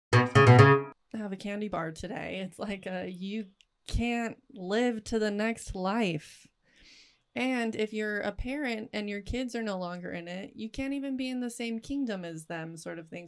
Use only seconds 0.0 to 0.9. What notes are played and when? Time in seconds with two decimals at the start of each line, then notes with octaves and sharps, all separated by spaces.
0.13 B2
0.35 C#3
0.47 B2
0.59 C#3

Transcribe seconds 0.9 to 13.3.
have a candy bar today. It's like a you can't live to the next life. And if you're a parent and your kids are no longer in it, you can't even be in the same kingdom as them, sort of thing.